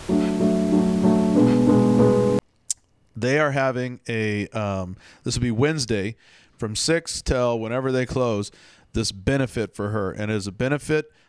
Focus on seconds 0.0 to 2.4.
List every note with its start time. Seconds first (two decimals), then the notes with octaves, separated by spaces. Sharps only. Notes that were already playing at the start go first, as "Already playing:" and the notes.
0.09 F#3 A3 D4
0.40 F#3 A3 D4
0.72 F#3 A3 D4
1.03 F#3 A3 D4
1.35 B2 G#3 B3 D4
1.66 B2 G#3 B3 D4
1.97 B2 G#3 B3 D4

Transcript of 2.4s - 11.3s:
they are having a um, this will be Wednesday from six till whenever they close. This benefit for her, and it is a benefit